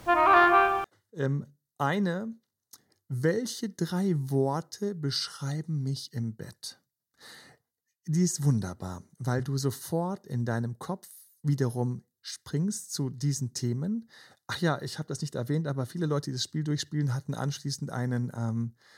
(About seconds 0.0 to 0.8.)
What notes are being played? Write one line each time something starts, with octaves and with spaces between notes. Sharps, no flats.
F4
D#4
G4
F4
G4